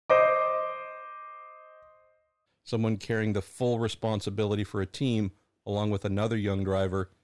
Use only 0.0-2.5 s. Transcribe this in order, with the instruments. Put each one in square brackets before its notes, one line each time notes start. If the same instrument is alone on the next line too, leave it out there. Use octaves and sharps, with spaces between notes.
[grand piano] C5 D#5 D6